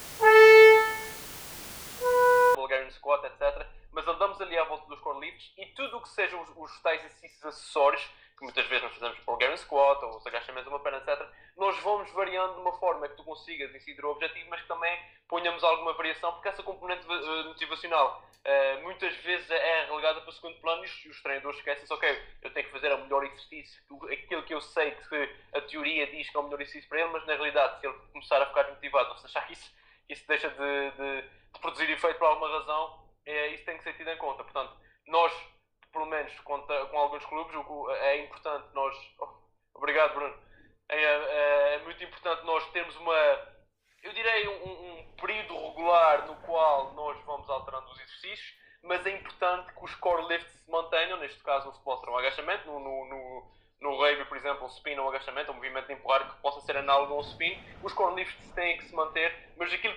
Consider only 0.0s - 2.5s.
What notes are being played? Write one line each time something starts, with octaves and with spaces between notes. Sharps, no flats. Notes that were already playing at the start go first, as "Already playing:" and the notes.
A4
B4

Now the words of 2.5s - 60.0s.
Bulgarian squat, etc. Mas andamos ali à volta dos core lifts e tudo o que sejam os, os tais exercícios acessórios que muitas vezes nós fazemos Bulgarian Squat ou os agachamentos uma perna, etc., nós vamos variando de uma forma que tu consigas incidir o objetivo, mas que também ponhamos alguma variação, porque essa componente uh, motivacional uh, muitas vezes é relegada para o segundo plano e os treinadores esquecem-se, ok, eu tenho que fazer o melhor exercício, aquilo que eu sei que a teoria diz que é o melhor exercício para ele, mas na realidade, se ele começar a ficar desmotivado ou se achar que isso, isso deixa de, de, de produzir efeito por alguma razão, é, isso tem que ser tido em conta. Portanto, nós pelo menos com, com alguns clubes, é importante nós. Oh, obrigado, Bruno. É, é, é, muito importante nós termos uma. Eu direi um, um, período regular no qual nós vamos alterando os exercícios, mas é importante que os core lifts se mantenham, neste caso no futebol será um agachamento, no, no, no, no rugby, por exemplo, um spin ou um agachamento, um movimento de empurrar que possa ser análogo a um spin, os core lifts têm que se manter, mas aquilo